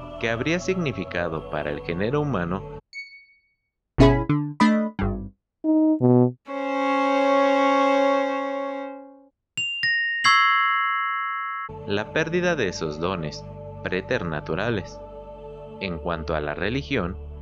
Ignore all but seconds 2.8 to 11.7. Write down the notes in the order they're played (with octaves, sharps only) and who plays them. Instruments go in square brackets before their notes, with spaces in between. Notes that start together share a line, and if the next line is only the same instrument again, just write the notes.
[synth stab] C#7
G1 B2 C#4 E4 G#4 B5
D3
A3 D4 D#5 B5
G#1 G2
[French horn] D#4
B2
[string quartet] C#4 C5 C#5
[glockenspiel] F7
A#6
C#6 E6 G#6 C7 F#7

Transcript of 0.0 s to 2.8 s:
que habría significado para el género humano